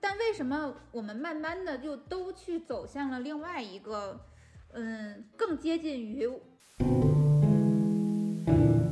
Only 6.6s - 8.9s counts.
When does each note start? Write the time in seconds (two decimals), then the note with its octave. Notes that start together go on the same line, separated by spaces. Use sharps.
6.80 G1 B2 C4
7.02 D3
7.42 E3 G#3
8.47 F2 A#2 D3 E3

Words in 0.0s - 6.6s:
但为什么我们慢慢的就都去走向了另外一个，嗯，更接近于